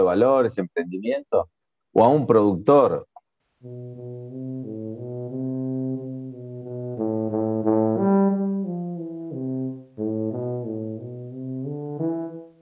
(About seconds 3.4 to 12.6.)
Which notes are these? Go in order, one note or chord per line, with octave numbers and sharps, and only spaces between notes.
B2
B2
C3
A2
B2
C3
C3
B2
B2
A2
A2
A2
G3
G3
F3
E3
C3
A2
B2
A2
B2
C3
D3
E3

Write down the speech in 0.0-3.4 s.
de valor, ese emprendimiento, o a un productor